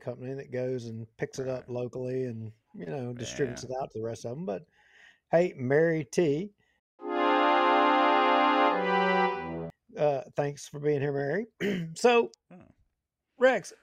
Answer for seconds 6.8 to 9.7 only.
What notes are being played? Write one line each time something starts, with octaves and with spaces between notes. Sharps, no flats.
C4 D4 F4 G#4
F#3 G4 B4
E2